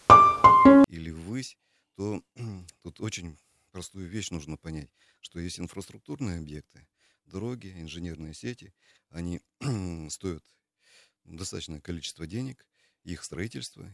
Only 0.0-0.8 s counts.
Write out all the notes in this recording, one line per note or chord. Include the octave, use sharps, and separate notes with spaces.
D6
C6
C#4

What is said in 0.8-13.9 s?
или ввысь, то тут очень простую вещь нужно понять, что есть инфраструктурные объекты, дороги, инженерные сети, они стоят достаточное количество денег, их строительство